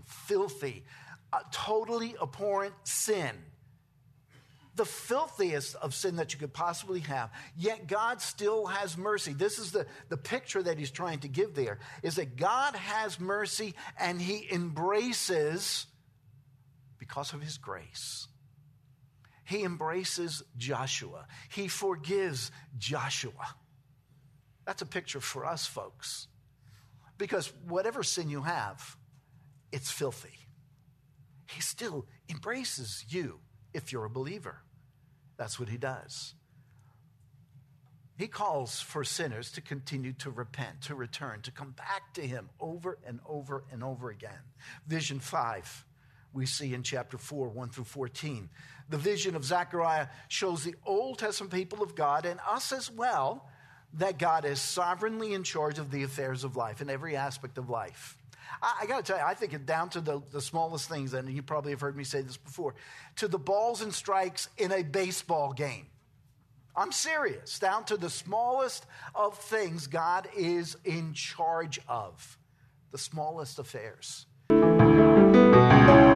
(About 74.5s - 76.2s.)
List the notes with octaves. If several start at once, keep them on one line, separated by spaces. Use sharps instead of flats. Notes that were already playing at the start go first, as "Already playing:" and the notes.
Already playing: D3 A3 E4
E3
D2 E4
A3
G3
B3
B2 F#4
C#2
C#4 E4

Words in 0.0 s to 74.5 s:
filthy, uh, totally abhorrent sin the filthiest of sin that you could possibly have. Yet God still has mercy. This is the, the picture that he's trying to give there is that God has mercy and he embraces because of his grace. He embraces Joshua. He forgives Joshua. That's a picture for us, folks. Because whatever sin you have, it's filthy. He still embraces you if you're a believer. That's what he does. He calls for sinners to continue to repent, to return, to come back to him over and over and over again. Vision 5, we see in chapter 4, 1 through 14. The vision of Zechariah shows the Old Testament people of God and us as well that God is sovereignly in charge of the affairs of life in every aspect of life. I, I got to tell you, I think it down to the, the smallest things, and you probably have heard me say this before, to the balls and strikes in a baseball game. I'm serious. Down to the smallest of things, God is in charge of. The smallest affairs.